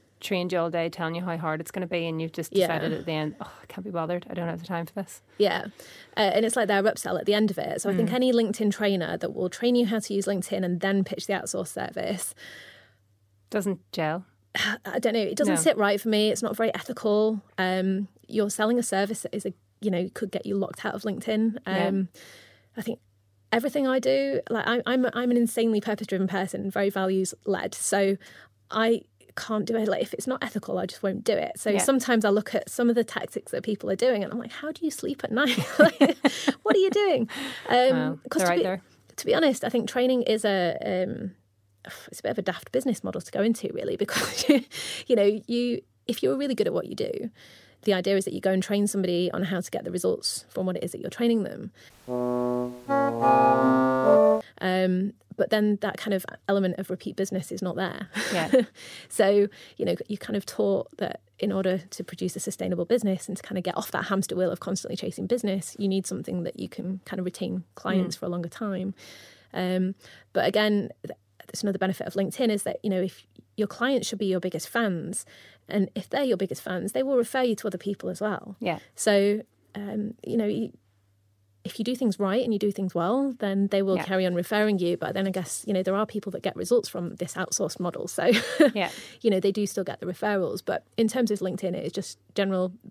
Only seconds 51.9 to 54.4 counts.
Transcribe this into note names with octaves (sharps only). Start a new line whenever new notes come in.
B2
A#2 C#4
C3 G#5
C4
A3 D5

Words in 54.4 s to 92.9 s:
Um, but then that kind of element of repeat business is not there. Yeah. so, you know, you kind of taught that in order to produce a sustainable business and to kind of get off that hamster wheel of constantly chasing business, you need something that you can kind of retain clients for a longer time. Um, but again, th- there's another benefit of LinkedIn is that, you know, if your clients should be your biggest fans, and if they're your biggest fans, they will refer you to other people as well. Yeah. So, um, you know, you, if you do things right and you do things well, then they will Yeah. carry on referring you. But then I guess, you know, there are people that get results from this outsourced model. So, Yeah. you know, they do still get the referrals. But in terms of LinkedIn, it is just general